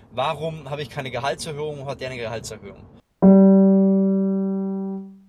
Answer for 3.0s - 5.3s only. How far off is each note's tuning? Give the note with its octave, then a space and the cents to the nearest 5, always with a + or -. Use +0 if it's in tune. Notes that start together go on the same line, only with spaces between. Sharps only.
G3 -20